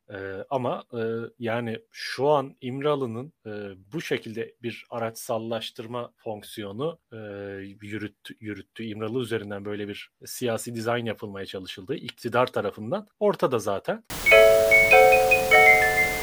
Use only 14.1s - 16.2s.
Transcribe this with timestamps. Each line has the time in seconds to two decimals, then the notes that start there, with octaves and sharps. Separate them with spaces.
14.26 C#7
14.31 A4 C#5 E5 D#7
14.71 C#7
14.91 A4 C5 F#5 D#7
15.12 D#7
15.31 D#7
15.51 A4 D#5 F#5 C#7
15.66 C7
15.82 A6
15.97 C7